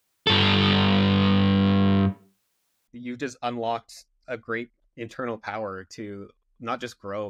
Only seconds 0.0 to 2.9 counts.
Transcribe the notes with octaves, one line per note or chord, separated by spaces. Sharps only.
G2 A4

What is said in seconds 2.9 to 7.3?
you just unlocked a great internal power to not just grow,